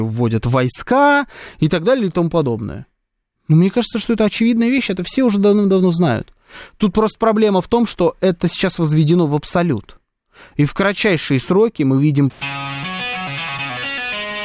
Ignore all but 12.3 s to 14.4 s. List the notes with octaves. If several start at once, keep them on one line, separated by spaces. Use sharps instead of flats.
C#3
F#3
B3
F#3
C#3
E3
C#3
C#3
B2
B3
C#4
B3
G#3